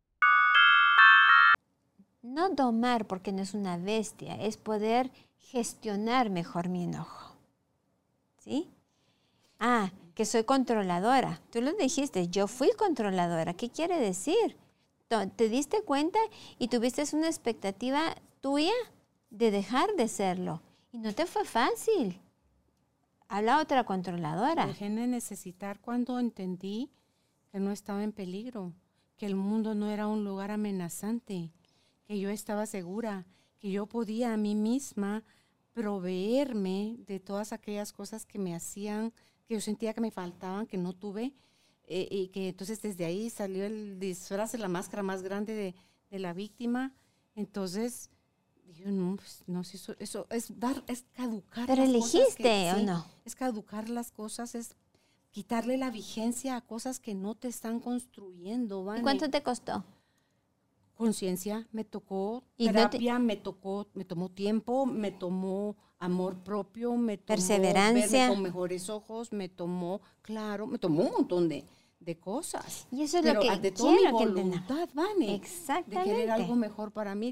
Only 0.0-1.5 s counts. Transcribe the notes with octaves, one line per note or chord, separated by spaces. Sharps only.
D6 D#6 F#6 G#6 C#7
F6 G#6 C7 E7 G7
C#6 E6 G6 A6 E7
C#6 E6 F6 A#6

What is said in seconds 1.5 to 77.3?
no domar, porque no es una bestia, es poder gestionar mejor mi enojo. ¿Sí? Ah, que soy controladora. Tú lo dijiste, yo fui controladora. ¿Qué quiere decir? Te diste cuenta y tuviste una expectativa tuya de dejar de serlo. Y no te fue fácil. Habla otra controladora. Dejé de necesitar cuando entendí que no estaba en peligro, que el mundo no era un lugar amenazante, que yo estaba segura, que yo podía a mí misma proveerme de todas aquellas cosas que me hacían, que yo sentía que me faltaban, que no tuve, eh, y que entonces desde ahí salió el disfraz, la máscara más grande de, de la víctima. Entonces, dije, no, pues, no, eso, eso es dar, es caducar. ¿Pero elegiste o no? Es caducar las cosas, es quitarle la vigencia a cosas que no te están construyendo. ¿Y cuánto te costó? Conciencia, me tocó terapia, me tocó, me tomó tiempo, me tomó amor propio, me tomó perseverancia, con mejores ojos, me tomó, claro, me tomó un montón de, de cosas. Y eso es lo que de toda mi voluntad, Vane, Exactamente. de querer algo mejor para mí.